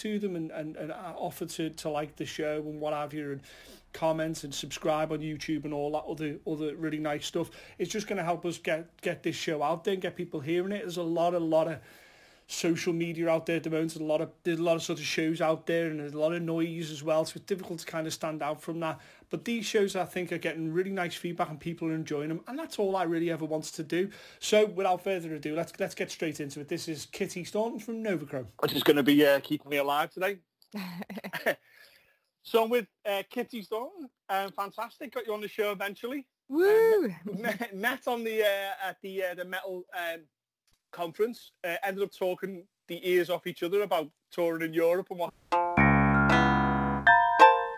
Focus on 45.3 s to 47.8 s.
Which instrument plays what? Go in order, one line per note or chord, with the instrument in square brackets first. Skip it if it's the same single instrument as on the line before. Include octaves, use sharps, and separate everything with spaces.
[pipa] F3
[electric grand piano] C#2 [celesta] A#6 C#7 D7
[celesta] F6
[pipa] E3 B3
[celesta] F5 A#5 B5 [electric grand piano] G6 A6
[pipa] A#4 C5 A5